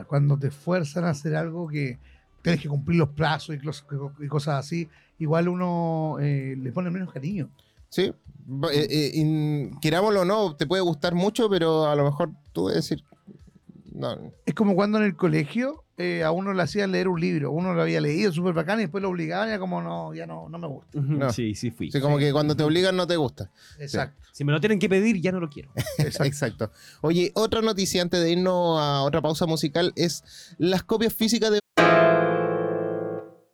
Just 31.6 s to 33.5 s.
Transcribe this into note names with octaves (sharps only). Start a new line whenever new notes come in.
A2 E3 F3 G#3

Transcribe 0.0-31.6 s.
Cuando te fuerzan a hacer algo que tienes que cumplir los plazos y, cosas así, igual uno eh, le pone menos cariño. Sí, eh, eh, in- querámoslo o no, te puede gustar mucho, pero a lo mejor tú decir, no, Es como cuando en el colegio eh, a uno le hacían leer un libro. Uno lo había leído súper bacán y después lo obligaban y era como, no, ya no, no me gusta. No. Sí, sí fui. Sí, como que cuando te obligan no te gusta. Exacto. Si me lo tienen que pedir, ya no lo quiero. exacto. Exacto. Oye, otra noticia antes de irnos a otra pausa musical es las copias físicas de